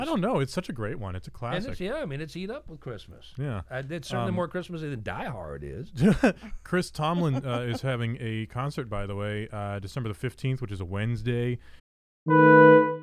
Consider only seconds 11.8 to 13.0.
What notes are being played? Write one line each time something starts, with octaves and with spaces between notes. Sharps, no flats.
D#3 A3 B4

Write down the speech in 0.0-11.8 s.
I don't know. It's such a great one. It's a And classic. it's, yeah, I mean, it's eat up with Christmas. Yeah. Uh, it's certainly Um, more Christmassy than Die Hard is. Chris Tomlin uh, is having a concert, by the way, uh, December the 15th, which is a Wednesday.